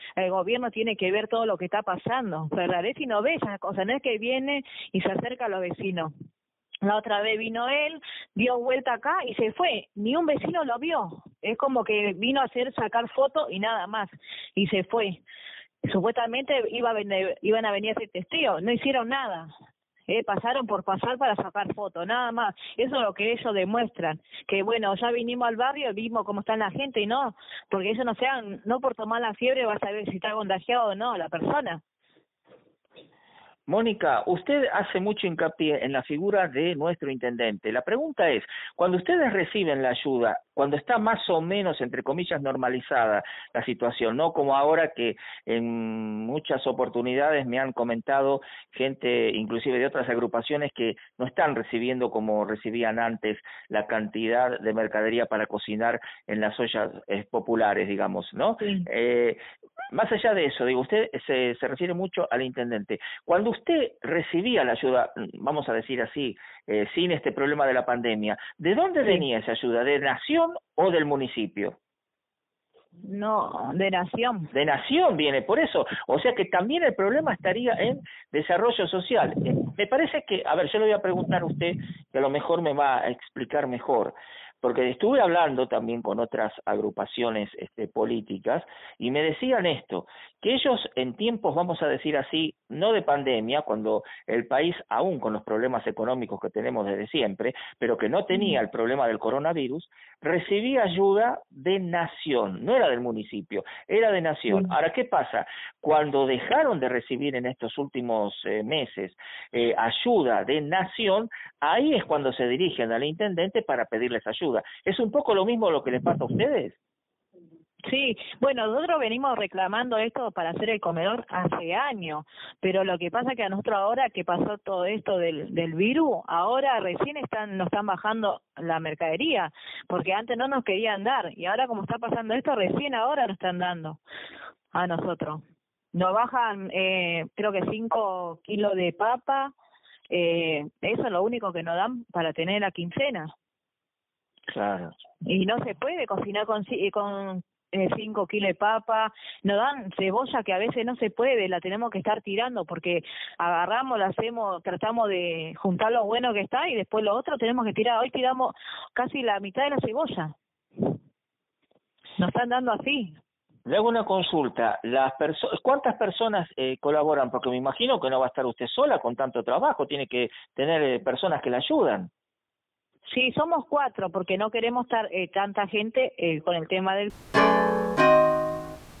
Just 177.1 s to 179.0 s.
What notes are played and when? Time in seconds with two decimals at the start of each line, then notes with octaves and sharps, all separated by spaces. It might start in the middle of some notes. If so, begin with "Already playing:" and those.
177.34 F#2 A3 G#4 A4 B4 D5
177.97 D#3 C4 F#4 D#5